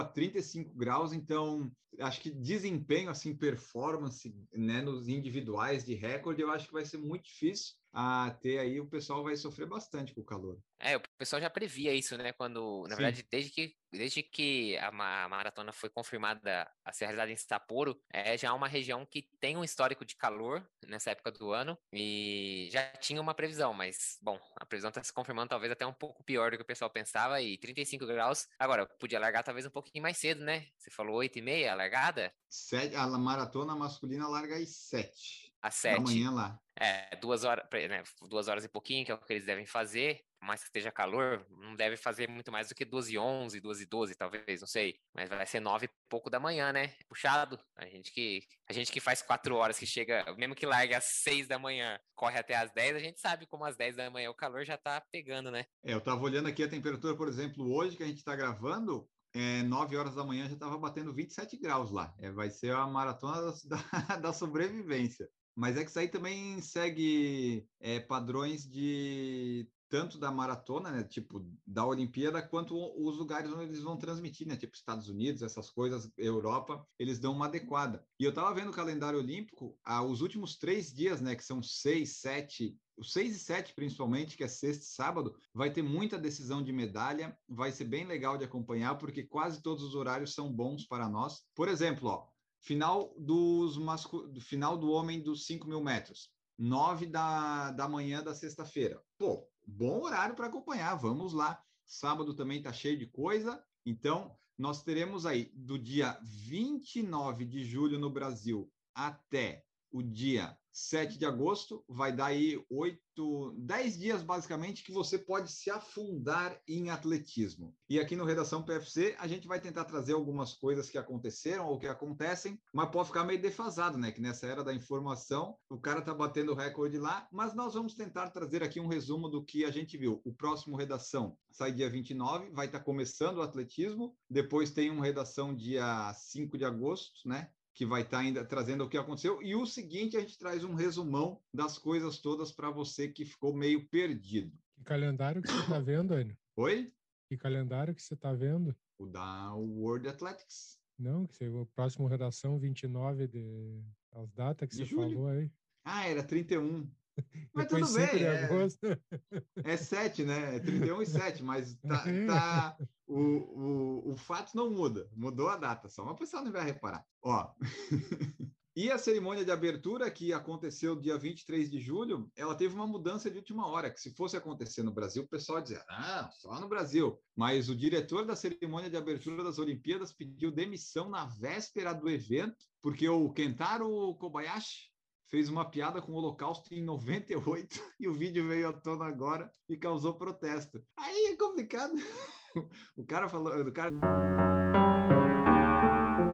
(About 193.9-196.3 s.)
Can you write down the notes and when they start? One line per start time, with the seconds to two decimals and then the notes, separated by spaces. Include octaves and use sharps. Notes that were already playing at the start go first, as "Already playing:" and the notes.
Already playing: D3
194.02 F#2
194.38 F#2
194.74 G3
195.10 C#3
195.46 D#2
195.82 A3
196.18 F3